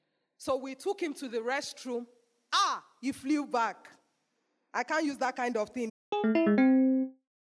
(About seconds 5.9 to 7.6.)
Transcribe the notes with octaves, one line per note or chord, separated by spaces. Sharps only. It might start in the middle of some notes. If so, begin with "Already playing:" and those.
G#4
A3
E4
G#3
C4